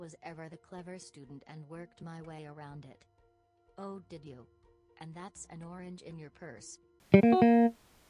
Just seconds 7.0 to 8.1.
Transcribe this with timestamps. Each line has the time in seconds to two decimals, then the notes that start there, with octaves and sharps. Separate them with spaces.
7.14 G3
7.23 A#3
7.32 F#4
7.42 A#3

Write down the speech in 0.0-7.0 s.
was ever the clever student and worked my way around it. Oh did you? And that's an orange in your purse.